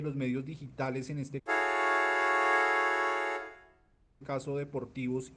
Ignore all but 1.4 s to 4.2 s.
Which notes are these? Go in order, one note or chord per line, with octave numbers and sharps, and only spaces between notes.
E4 F#4 G#4 A4 C#5 F5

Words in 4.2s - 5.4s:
caso deportivos,